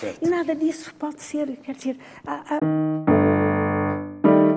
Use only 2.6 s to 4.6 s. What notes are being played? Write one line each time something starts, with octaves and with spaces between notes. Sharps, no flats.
D#3
G1 A3
D#3 G3 A3